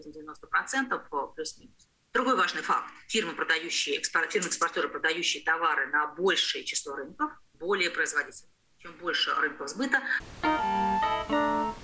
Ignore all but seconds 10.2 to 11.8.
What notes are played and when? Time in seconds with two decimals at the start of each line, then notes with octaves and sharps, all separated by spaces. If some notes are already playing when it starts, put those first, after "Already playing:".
10.44 D#4 F4 A#4 D#5
10.59 G3 A#3 A5
11.03 E4 A4 D#5
11.30 A3 D4 A#5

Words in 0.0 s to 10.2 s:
этим 90 процентов, э, плюс-минус. Другой важный факт. Фирмы, продающие, фирмы-экспортеры, продающие товары на большее число рынков, более производительны. Чем больше рынков сбыта